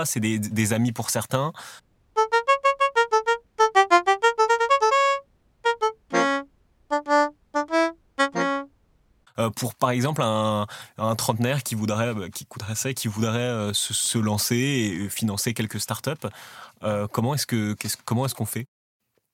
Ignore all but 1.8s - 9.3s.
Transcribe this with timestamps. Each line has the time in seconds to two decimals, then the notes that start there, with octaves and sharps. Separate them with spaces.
2.17 A4
2.33 A#4
2.48 C#5
2.65 C#5
2.81 C#5
2.96 A#4
3.12 A4
3.27 A#4
3.60 A4
3.76 G4
3.91 F4
4.07 G4
4.23 A#4
4.39 A4
4.49 A#4
4.60 A#4
4.70 C#5
4.82 A4
4.91 C#5
5.65 A#4
5.82 A4
6.13 F3 A#3 C#4
6.92 D4
7.09 D4
7.55 D4
7.71 E4
8.19 C#4
8.35 F3 A#3 C#4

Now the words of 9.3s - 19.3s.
Pour par exemple un, un, trentenaire qui voudrait, qui coûterait ça, qui voudrait se, se, lancer et financer quelques startups, comment est-ce que comment est-ce qu'on fait?